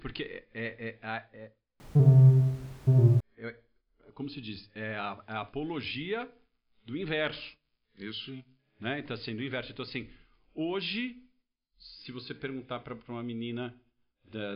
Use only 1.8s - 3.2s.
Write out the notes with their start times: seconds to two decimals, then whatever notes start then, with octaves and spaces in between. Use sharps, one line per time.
1.95 D3
1.99 C3
2.87 C3
2.98 A#2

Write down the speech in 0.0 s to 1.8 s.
porque é, é, é, é,